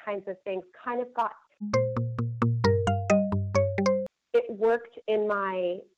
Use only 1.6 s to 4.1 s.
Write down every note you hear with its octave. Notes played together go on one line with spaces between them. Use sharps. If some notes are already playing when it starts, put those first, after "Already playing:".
Already playing: G#3
A#2 C5
A#2
A#2
A#2
G2 A#4
G2 F5
G3 D#5
G2
G2 C#5
G3
C5